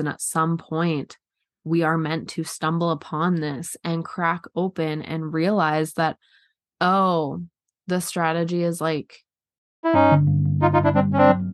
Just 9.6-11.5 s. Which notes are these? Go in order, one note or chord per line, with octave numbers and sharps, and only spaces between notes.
E4
G2 C#4 D#4
D3
G2
G2
G2 D#4 F4
D#4 F4
G2
D4 E4
G3 C4 D4
G2 C#4
C4 D4
F#3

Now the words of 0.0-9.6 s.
And at some point, we are meant to stumble upon this and crack open and realize that, oh, the strategy is like